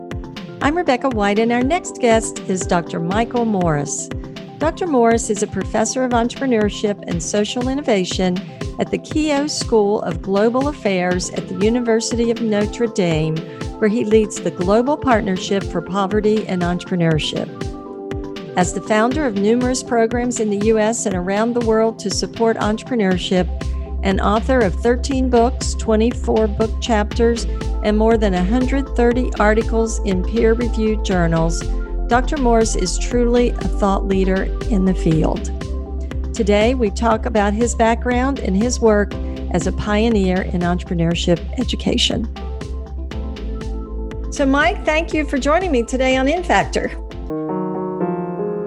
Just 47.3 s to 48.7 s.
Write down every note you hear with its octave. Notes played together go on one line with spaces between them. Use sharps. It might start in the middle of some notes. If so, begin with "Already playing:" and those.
Already playing: D#3
F#3
F#3
F3
G#3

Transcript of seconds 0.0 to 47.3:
I'm Rebecca White, and our next guest is Dr. Michael Morris. Dr. Morris is a professor of entrepreneurship and social innovation at the Keough School of Global Affairs at the University of Notre Dame, where he leads the Global Partnership for Poverty and Entrepreneurship. As the founder of numerous programs in the U.S. and around the world to support entrepreneurship, and author of 13 books, 24 book chapters, and more than 130 articles in peer reviewed journals, Dr. Morris is truly a thought leader in the field. Today, we talk about his background and his work as a pioneer in entrepreneurship education. So, Mike, thank you for joining me today on In Factor.